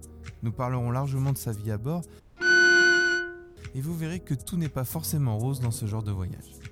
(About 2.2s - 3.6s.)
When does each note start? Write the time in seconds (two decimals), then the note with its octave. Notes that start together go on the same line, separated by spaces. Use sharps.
2.42 F4 F#6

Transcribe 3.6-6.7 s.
et vous verrez que tout n'est pas forcément rose dans ce genre de voyage.